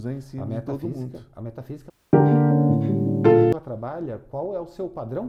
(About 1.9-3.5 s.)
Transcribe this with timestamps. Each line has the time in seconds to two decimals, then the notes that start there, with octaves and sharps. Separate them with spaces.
2.13 D3 G4 A#4
2.31 A#3
2.50 C#4
2.68 A2
2.88 G3
3.06 D4
3.24 A#2 F4 A4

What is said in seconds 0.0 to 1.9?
né, em cima de todo mundo. A metafísica